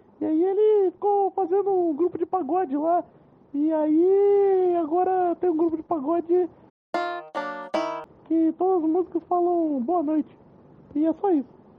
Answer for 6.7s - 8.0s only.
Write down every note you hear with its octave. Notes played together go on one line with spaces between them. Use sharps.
D#3 F4
F#3 A#3 D4
D#3 E4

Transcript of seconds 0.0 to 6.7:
E aí ele ficou fazendo um grupo de pagode lá. E aí agora tem um grupo de pagode